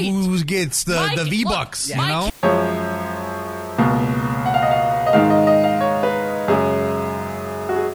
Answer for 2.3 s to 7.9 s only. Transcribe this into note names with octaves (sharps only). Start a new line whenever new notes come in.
F#2 F3 G#3 C#5
C#2 B2 A#3
F#5
F5
D#5
F5
D#5
G#2 D#3 G#3 F5
D#5
D#5
F5
C#5
B4
F#2 C#3 G#3 G#4
F#4
G#4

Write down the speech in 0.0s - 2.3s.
who gets the, My the kid- V look, Bucks. You My know?